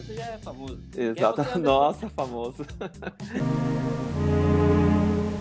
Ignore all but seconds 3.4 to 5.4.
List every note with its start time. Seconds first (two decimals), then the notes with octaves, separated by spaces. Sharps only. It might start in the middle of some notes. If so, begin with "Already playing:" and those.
Already playing: C3 D#3 A#3
4.12 F2 D3 G#3